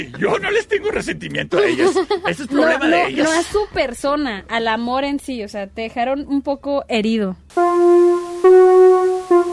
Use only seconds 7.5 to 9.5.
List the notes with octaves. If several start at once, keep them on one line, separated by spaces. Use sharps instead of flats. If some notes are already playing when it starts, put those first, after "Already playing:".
F4
F#4
F4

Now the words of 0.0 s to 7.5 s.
Yo no les tengo resentimiento a ellas. Ese es No, problema no, de ellas. no a su persona, al amor en sí. O sea, te dejaron un poco herido.